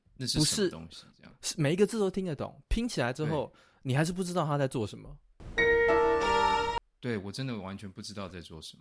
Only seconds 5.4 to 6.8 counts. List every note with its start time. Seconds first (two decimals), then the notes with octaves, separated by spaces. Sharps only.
5.58 A#4 A#6 C#7
5.88 D4 E4 A5
6.22 G3 A#4